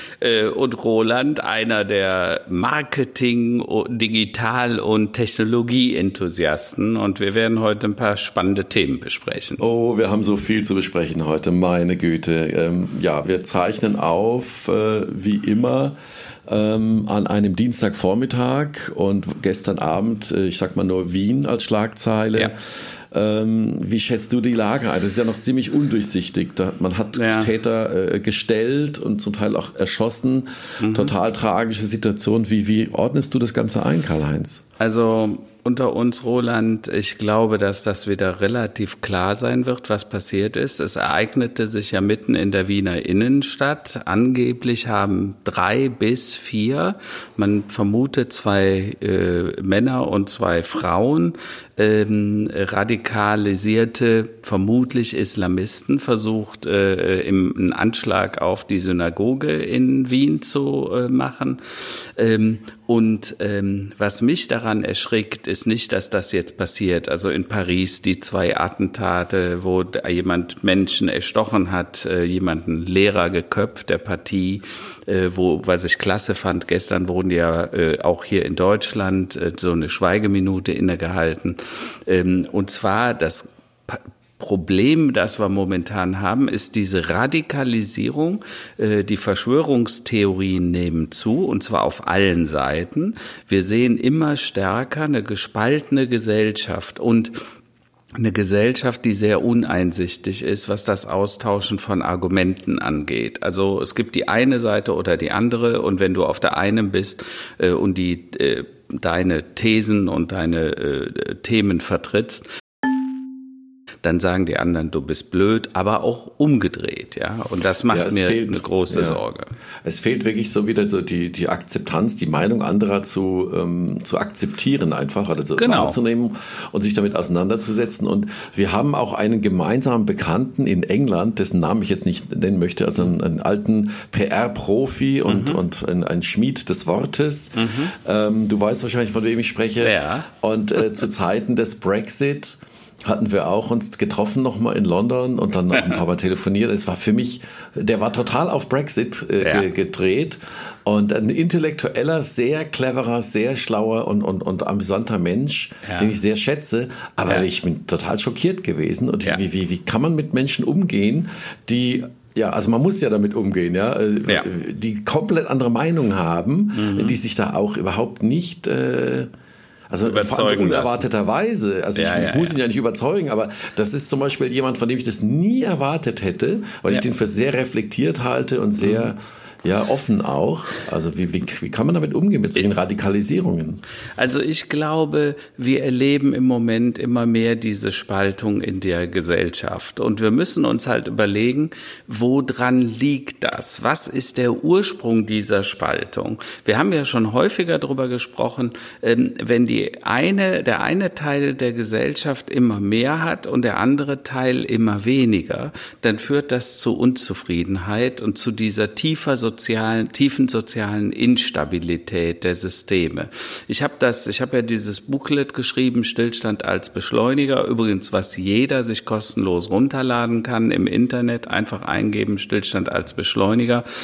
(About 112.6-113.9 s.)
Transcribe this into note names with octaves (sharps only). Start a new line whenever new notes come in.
C4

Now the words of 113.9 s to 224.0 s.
dann sagen die anderen, du bist blöd, aber auch umgedreht, ja. Und das macht ja, mir fehlt, eine große ja. Sorge. Es fehlt wirklich so wieder so die, die Akzeptanz, die Meinung anderer zu, ähm, zu akzeptieren einfach oder zu genau. wahrzunehmen und sich damit auseinanderzusetzen. Und wir haben auch einen gemeinsamen Bekannten in England, dessen Namen ich jetzt nicht nennen möchte, also einen, einen alten PR-Profi und, mhm. und ein, ein, Schmied des Wortes. Mhm. Ähm, du weißt wahrscheinlich, von wem ich spreche. Ja. Und äh, zu Zeiten des Brexit hatten wir auch uns getroffen nochmal in London und dann noch ein paar Mal telefoniert. Es war für mich, der war total auf Brexit äh, ja. gedreht und ein intellektueller, sehr cleverer, sehr schlauer und, und, und amüsanter Mensch, ja. den ich sehr schätze. Aber ja. ich bin total schockiert gewesen. Und wie, wie, wie kann man mit Menschen umgehen, die ja, also man muss ja damit umgehen, ja, äh, ja. die komplett andere Meinung haben, mhm. die sich da auch überhaupt nicht äh, also unerwarteterweise. Also ja, ich, ich muss ihn ja. nicht überzeugen, aber das ist zum Beispiel jemand, von dem ich das nie erwartet hätte, weil ich den für sehr reflektiert halte und sehr mhm ja, offen auch. Also wie, wie, wie kann man damit umgehen mit solchen Radikalisierungen? Also ich glaube, wir erleben im Moment immer mehr diese Spaltung in der Gesellschaft. Und wir müssen uns halt überlegen, woran liegt das? Was ist der Ursprung dieser Spaltung? Wir haben ja schon häufiger darüber gesprochen, ähm, wenn die eine, der eine Teil der Gesellschaft immer mehr hat und der andere Teil immer weniger, dann führt das zu Unzufriedenheit und zu dieser tiefer sozialen, tiefen sozialen Instabilität der Systeme. Ich habe das, ich habe ja dieses Booklet geschrieben, Stillstand als Beschleuniger, übrigens, was jeder sich kostenlos runterladen kann im Internet, einfach eingeben, Stillstand als Beschleuniger